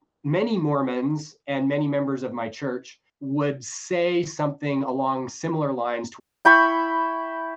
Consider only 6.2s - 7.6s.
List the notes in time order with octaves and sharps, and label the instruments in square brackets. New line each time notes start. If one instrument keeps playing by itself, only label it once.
[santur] E4 G5 B5 C#6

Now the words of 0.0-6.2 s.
many Mormons and many members of my church would say something along similar lines to